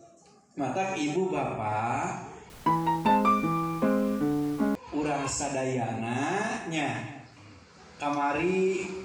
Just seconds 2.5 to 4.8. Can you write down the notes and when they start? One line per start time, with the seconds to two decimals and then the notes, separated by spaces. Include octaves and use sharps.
2.66 E3 B5
2.86 A#5
3.05 G#3 C4 A5
3.25 D6
3.43 E3
3.82 G#3 C4
4.20 D3
4.59 G#3 C#4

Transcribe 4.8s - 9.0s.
urang sadayana nya kamari